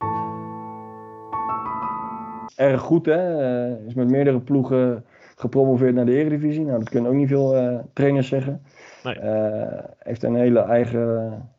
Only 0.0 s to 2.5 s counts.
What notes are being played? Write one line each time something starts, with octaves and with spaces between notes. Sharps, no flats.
A2 E3 A5 C#6
A5 C#6
C#6 E6
B5 D#6
B5 D#6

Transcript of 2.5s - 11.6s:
Erg goed, hè. Eh, is met meerdere ploegen gepromoveerd naar de Eredivisie. Nou, dat kunnen ook niet veel eh, trainers zeggen. Nee. Eh, heeft een hele eigen